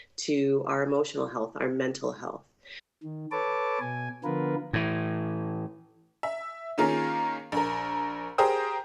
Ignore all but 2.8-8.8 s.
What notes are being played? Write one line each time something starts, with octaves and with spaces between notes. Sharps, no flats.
D#3
A4 B4 C#5 A5 D6
B2 G#5
D3 F3 B3 F4 A#4 B4
A2 E3
E5
D#3 A#3 C#4 F4 G#4 A#4
A#1 A#4
G4 G#4 A#4 C5 G5 D#6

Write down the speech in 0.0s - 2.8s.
to our emotional health, our mental health.